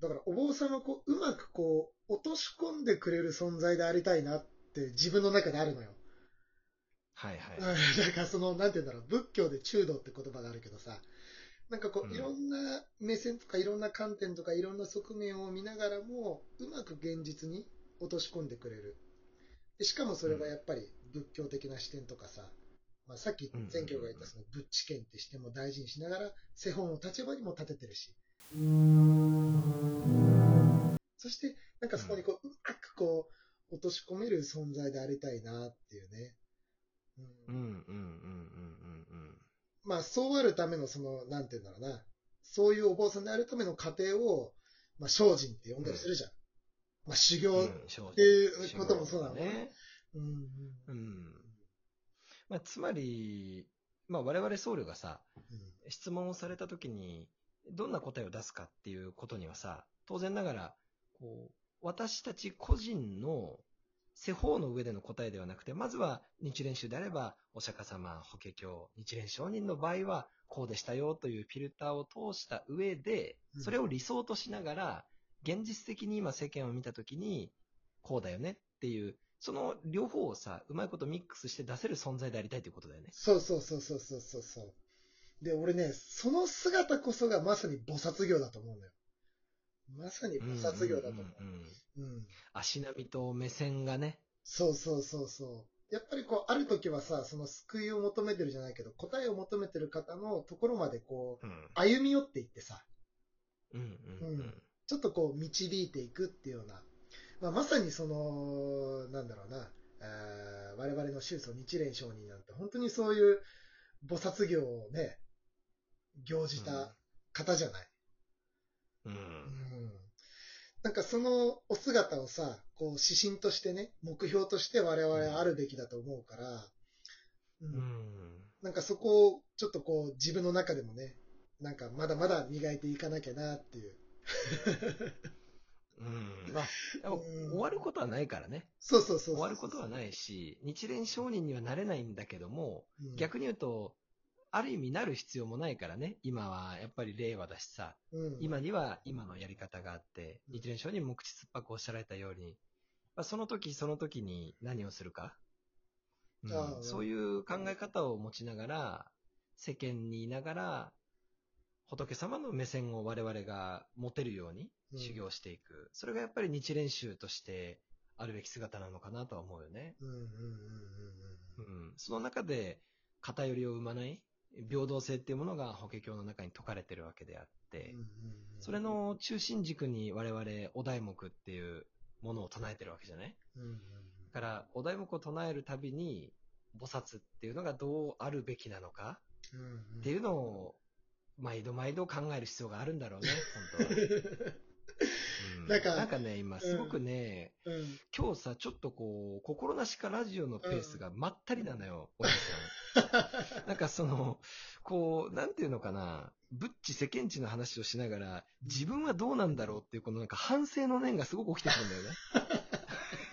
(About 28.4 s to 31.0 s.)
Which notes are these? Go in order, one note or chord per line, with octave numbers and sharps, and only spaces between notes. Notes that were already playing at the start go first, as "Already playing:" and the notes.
D#3
D3
A#2 D#3 E3 G3 B3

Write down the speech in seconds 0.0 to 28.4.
だからお坊さんはこう、うまくこう、落とし込んでくれる存在でありたいなって自分の中であるのよ。はいはい。だからその、なんて言うんだろう、仏教で中道って言葉があるけどさ、なんかこう、いろんな目線とかいろんな観点とかいろんな側面を見ながらも、うまく現実に落とし込んでくれる。でしかもそれはやっぱり仏教的な視点とかさ、まあ、さっき前教が言ったその仏知見って視点も大事にしながら、世本の立場にも立ててるし、